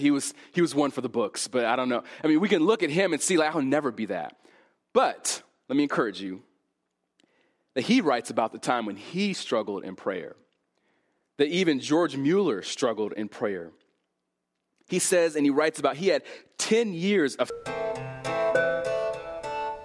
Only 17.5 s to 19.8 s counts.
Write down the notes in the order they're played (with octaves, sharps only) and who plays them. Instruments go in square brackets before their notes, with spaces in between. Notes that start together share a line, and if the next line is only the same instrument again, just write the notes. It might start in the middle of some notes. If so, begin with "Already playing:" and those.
Already playing: [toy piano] A#4
[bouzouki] E3 A3 C4
C3
E3 A3 C4
[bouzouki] E3 [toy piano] C5
[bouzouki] A3 D4
E3
A3 D4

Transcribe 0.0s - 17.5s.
he was, he was one for the books, but I don't know. I mean, we can look at him and see like, I'll never be that. But let me encourage you that he writes about the time when he struggled in prayer. That even George Mueller struggled in prayer. He says, and he writes about, he had 10 years of